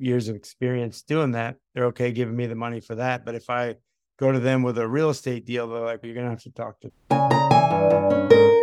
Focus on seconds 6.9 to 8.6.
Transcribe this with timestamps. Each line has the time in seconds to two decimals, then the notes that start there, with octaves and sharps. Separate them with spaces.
7.10 C#3 G#5
7.30 C#3 A#5
7.51 E3 G#5
7.71 G2
7.90 G2
8.10 C#4
8.30 G#2 A#4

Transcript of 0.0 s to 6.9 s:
years of experience doing that. They're okay giving me the money for that. But if I go to them with a real estate deal, they're like, you're going to have to talk to